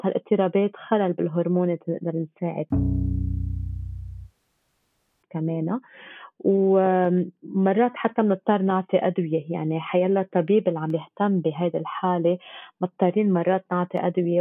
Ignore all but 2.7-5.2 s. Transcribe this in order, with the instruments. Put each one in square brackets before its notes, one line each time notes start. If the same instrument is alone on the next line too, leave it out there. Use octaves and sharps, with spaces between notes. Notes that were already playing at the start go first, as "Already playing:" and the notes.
[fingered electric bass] B1 F#2 C#4